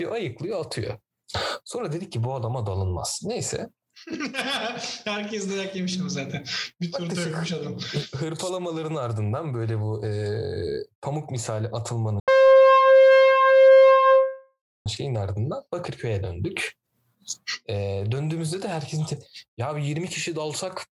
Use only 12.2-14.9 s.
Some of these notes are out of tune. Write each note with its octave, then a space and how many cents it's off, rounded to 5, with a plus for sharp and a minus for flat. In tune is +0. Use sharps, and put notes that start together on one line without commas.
C5 +25